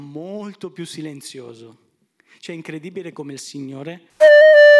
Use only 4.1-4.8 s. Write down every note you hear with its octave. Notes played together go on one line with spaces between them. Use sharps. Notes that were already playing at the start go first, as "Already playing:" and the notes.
D#5
D5
D#5
D5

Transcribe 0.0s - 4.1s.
molto più silenzioso. Cioè è incredibile come il Signore